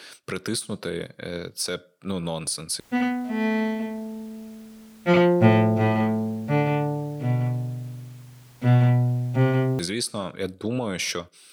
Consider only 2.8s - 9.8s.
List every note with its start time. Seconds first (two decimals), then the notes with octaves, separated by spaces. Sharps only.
2.92 B3
3.28 A3
5.07 F3
5.42 A2
5.78 A2
6.49 D3
7.21 B2
8.63 B2
9.35 C3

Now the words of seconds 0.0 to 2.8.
притиснути, е, це ну нонсенс.